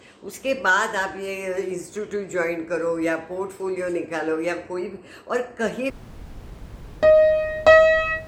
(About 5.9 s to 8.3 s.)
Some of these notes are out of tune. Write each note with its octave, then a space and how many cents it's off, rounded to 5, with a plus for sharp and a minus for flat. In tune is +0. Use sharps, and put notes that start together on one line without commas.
D#5 +0
D#5 +40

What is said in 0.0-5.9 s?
उसके बाद आप ये इंस्टीट्यूट ज्वाइन करो, या पोर्टफोलियो निकालो, या कोई भी, और कहीं